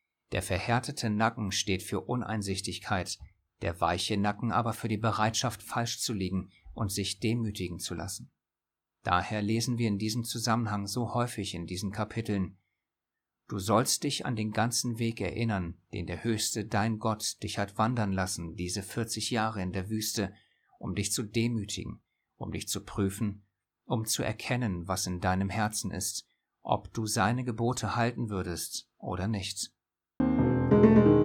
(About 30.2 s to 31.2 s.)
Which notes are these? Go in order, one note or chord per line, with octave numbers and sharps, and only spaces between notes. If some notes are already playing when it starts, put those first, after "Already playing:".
Already playing: D#2 C4
E1
E1 G#3
A3
G#3
D#3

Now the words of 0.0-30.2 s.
der verhärtete Nacken steht für Uneinsichtigkeit, der weiche Nacken aber für die Bereitschaft, falsch zu liegen und sich demütigen zu lassen. Daher lesen wir in diesem Zusammenhang so häufig in diesen Kapiteln, Du sollst dich an den ganzen Weg erinnern, den der Höchste, dein Gott, dich hat wandern lassen, diese 40 Jahre in der Wüste, um dich zu demütigen, um dich zu prüfen, um zu erkennen, was in deinem Herzen ist, ob du seine Gebote halten würdest oder nicht.